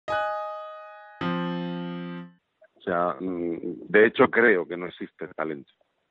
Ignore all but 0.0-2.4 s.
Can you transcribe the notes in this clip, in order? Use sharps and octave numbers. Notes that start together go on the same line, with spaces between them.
D#5 G#5 F#6
F3 C4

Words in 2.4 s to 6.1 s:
O sea, de hecho creo que no existe talento.